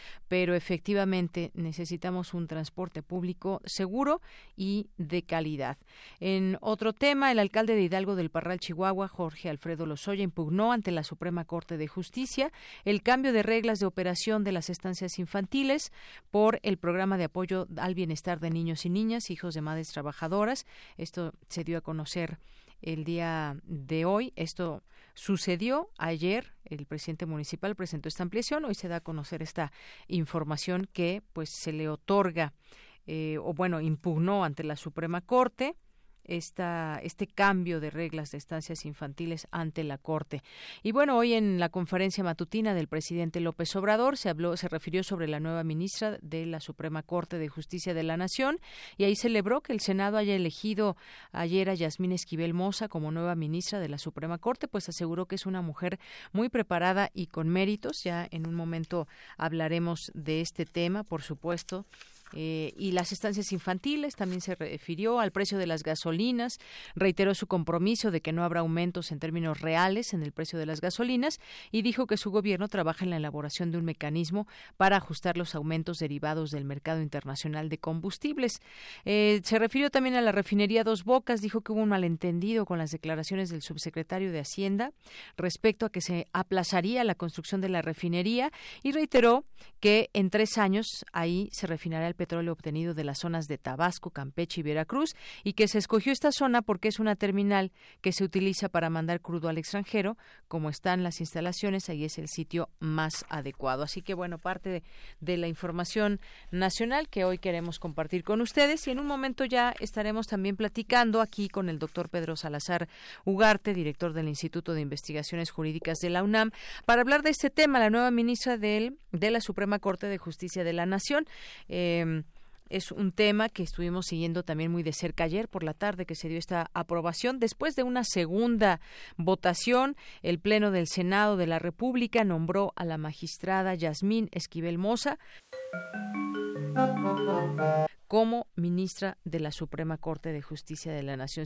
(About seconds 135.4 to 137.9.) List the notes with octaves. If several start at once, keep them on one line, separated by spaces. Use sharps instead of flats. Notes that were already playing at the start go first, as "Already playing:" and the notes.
C5
F3
G#3
D4
G#4
D3
G#3 C4
D4
G3
G#4
G3
F3
D3
D#3 F3